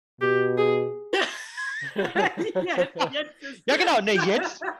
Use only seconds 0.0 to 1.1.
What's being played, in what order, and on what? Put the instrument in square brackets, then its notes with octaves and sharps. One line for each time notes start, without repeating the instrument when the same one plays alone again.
[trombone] B2 [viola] G4
[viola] G#4